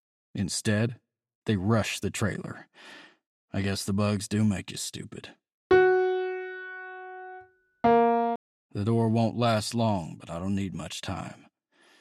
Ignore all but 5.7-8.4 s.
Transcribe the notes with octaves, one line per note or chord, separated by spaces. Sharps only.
F#4
A#3